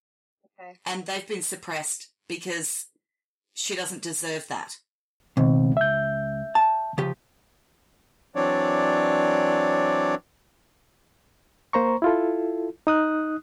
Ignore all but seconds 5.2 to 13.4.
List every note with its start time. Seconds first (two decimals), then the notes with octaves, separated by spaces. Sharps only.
5.37 C#2 B2 D#3 C4
5.77 E5 G6
6.55 A5
6.98 C#3 F3 G4
8.36 E3 F#3 C4 D4 C#5 D5
11.73 A#3 C5 A#5 C#6
12.02 E4 F4 A4
12.87 D#4 D#6 F#6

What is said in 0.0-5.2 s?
Okay. And they've been suppressed because she doesn't deserve that.